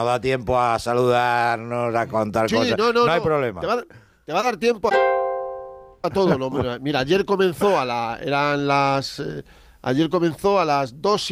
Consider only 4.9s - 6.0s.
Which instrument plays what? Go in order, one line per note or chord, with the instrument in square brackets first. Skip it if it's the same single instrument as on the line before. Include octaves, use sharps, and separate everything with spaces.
[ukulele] G4 A#4 C5 F5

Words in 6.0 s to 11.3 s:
a todo. Mira, ayer comenzó a la. Eran las. Eh, ayer comenzó a las 2